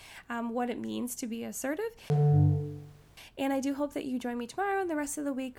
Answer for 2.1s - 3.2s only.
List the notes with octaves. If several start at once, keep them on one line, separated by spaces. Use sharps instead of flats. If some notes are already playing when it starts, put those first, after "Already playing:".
Already playing: D3
G2